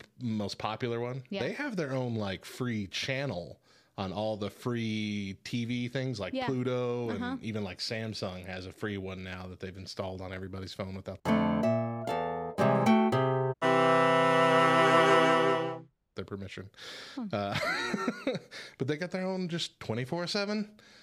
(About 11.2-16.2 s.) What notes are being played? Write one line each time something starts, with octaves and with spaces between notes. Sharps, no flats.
F2 D3 A3
A#2 E5
E2 A4 F5
C3 E3 G3 G#3
A3 F#4 G5
C3 G4 G#4
C3 E3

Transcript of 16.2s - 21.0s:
their permission. Uh, but they got their own just twenty four seven